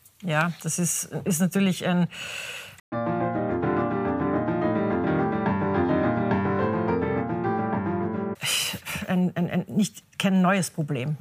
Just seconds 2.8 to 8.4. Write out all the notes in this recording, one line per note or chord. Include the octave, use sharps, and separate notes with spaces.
A#2 D5
F3
A#2 C5
G3 D#4
F2 F4
D3 G3 F4
A#2 D4
G3
F2 D4
D3 G3
A#2 D#4
F3
A2 D#4
G3
F2 F4
D#3 G3
A2 G4
G3
G2
D3 G3
F2 F4
D3 G3 D#4
A#2
G3
G2
D3 G3
A2 C5
F3
F2 A#4
C3 G3 A4
A#2
F3
A2 G4
G3
G2
F3
A2
G3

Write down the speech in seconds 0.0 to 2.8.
Ja, das ist, ist natürlich ein,